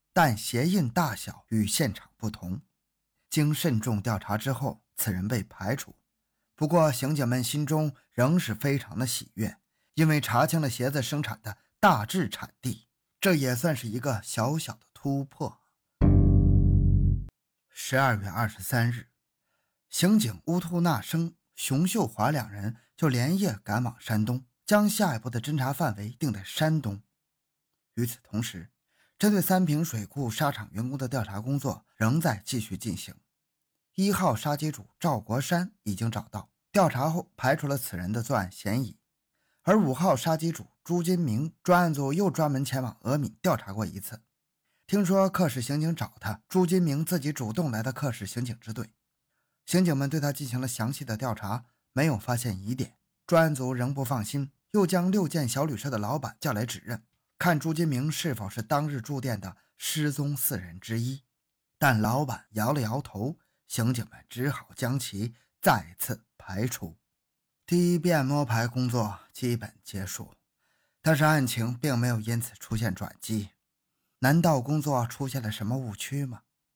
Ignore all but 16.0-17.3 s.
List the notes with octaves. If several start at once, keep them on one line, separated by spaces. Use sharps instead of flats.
F#1 E2 G2